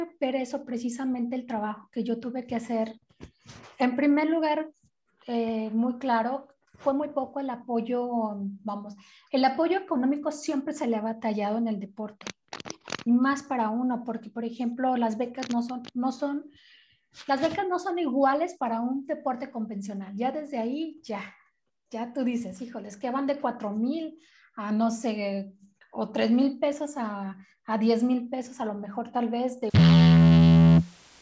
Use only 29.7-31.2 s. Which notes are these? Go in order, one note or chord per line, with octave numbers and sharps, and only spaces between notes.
E2 G#2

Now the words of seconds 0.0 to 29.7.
ver eso, precisamente el trabajo que yo tuve que hacer, en primer lugar, eh, muy claro, fue muy poco el apoyo, vamos, el apoyo económico siempre se le ha batallado en el deporte, y más para uno, porque por ejemplo las becas no son, no son, las becas no son iguales para un deporte convencional, ya desde ahí, ya, ya tú dices, híjoles, que van de 4 mil a no sé, o 3 mil pesos a, a 10 mil pesos, a lo mejor tal vez de